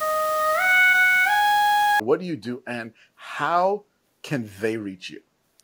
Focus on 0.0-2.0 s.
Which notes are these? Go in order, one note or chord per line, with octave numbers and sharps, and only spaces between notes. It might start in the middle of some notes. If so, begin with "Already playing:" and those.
Already playing: D#5
F#5
F#5
G#5